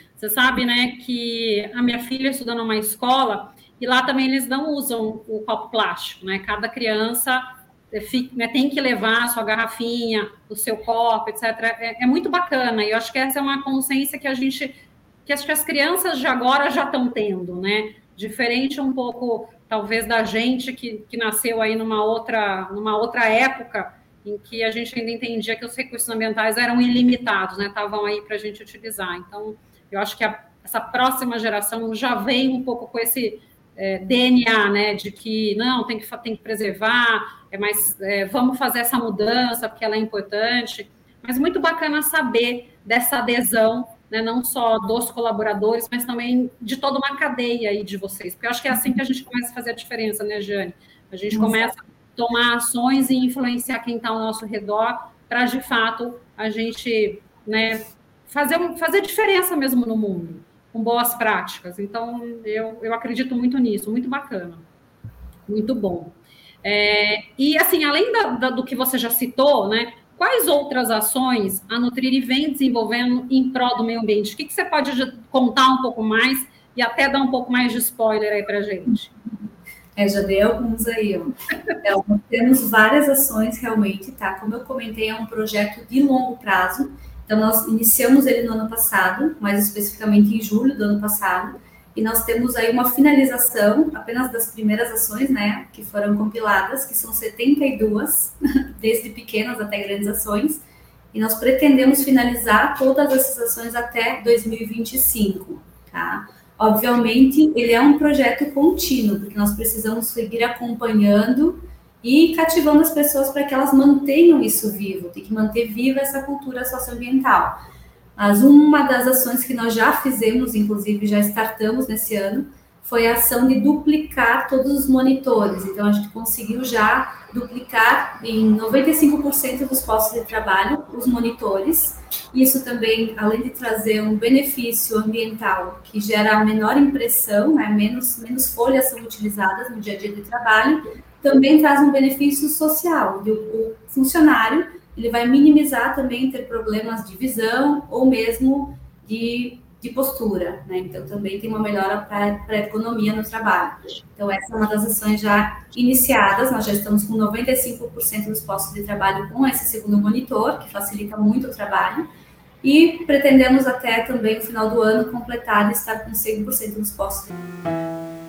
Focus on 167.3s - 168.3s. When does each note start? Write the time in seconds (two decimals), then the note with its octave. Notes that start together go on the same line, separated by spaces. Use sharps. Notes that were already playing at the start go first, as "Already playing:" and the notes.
Already playing: F3 F4 F#4
167.65 E3 E4